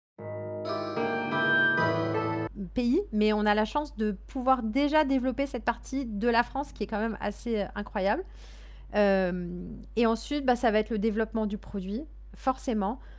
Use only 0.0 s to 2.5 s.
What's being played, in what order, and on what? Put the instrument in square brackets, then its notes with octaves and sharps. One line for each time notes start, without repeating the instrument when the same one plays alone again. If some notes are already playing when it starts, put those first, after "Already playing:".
[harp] G#1
[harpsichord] E4 F4 G4 [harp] C#5
[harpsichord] D3 [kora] A#3 [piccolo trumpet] G5
[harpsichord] C#2 D4 [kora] E4 [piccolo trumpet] G6
[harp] E2 A2 E3 [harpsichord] E4 C#5 D#5 [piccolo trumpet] G4 [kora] B4
[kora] A4 [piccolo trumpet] A5